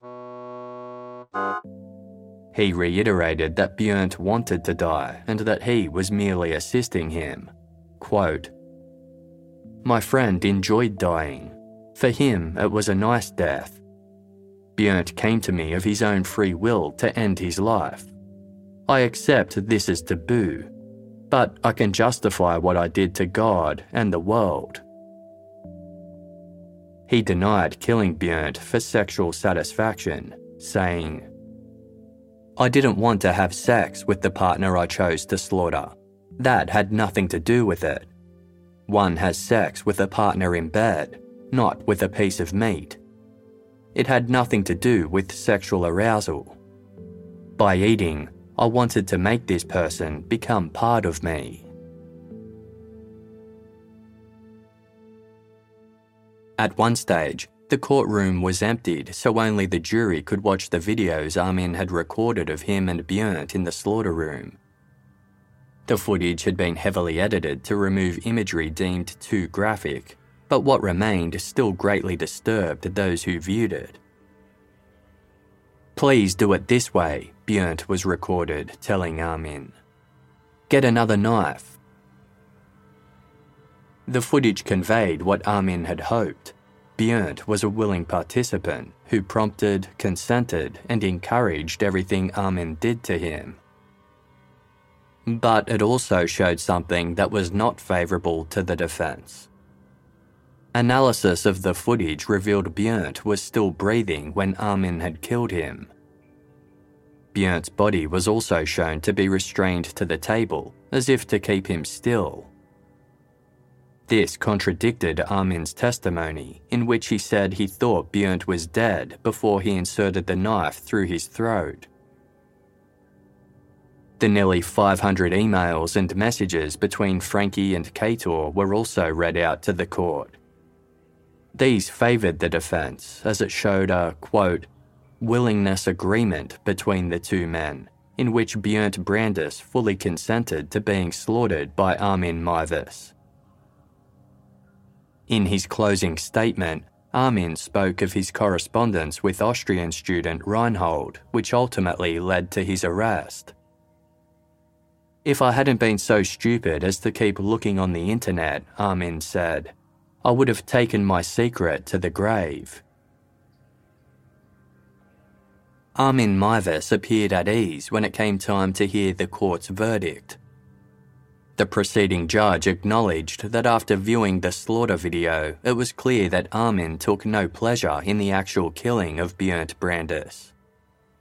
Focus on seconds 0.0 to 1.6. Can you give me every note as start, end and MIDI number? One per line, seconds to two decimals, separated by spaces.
0.02 1.22 47
1.34 1.51 43
1.34 1.57 65
1.34 1.57 68
1.34 1.57 78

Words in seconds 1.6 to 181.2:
He reiterated that Björn wanted to die and that he was merely assisting him. Quote, My friend enjoyed dying. For him, it was a nice death. Björn came to me of his own free will to end his life. I accept this is taboo, but I can justify what I did to God and the world. He denied killing Björn for sexual satisfaction, saying, I didn't want to have sex with the partner I chose to slaughter. That had nothing to do with it. One has sex with a partner in bed, not with a piece of meat. It had nothing to do with sexual arousal. By eating, I wanted to make this person become part of me. At one stage, the courtroom was emptied so only the jury could watch the videos Armin had recorded of him and Björn in the slaughter room. The footage had been heavily edited to remove imagery deemed too graphic, but what remained still greatly disturbed those who viewed it. Please do it this way, Björn was recorded telling Armin. Get another knife. The footage conveyed what Armin had hoped. Björn was a willing participant who prompted, consented, and encouraged everything Armin did to him. But it also showed something that was not favourable to the defence. Analysis of the footage revealed Björn was still breathing when Armin had killed him. Björn's body was also shown to be restrained to the table, as if to keep him still. This contradicted Armin's testimony, in which he said he thought Björn was dead before he inserted the knife through his throat. The nearly 500 emails and messages between Frankie and Cator were also read out to the court. These favoured the defence as it showed a, quote, willingness agreement between the two men, in which Björn Brandes fully consented to being slaughtered by Armin Meiwes. In his closing statement, Armin spoke of his correspondence with Austrian student Reinhold, which ultimately led to his arrest. If I hadn't been so stupid as to keep looking on the internet, Armin said, I would have taken my secret to the grave. Armin Meiwes appeared at ease when it came time to hear the court's verdict. The preceding judge acknowledged that after viewing the slaughter video, it was clear that Armin took no pleasure in the actual killing of Björn Brandes.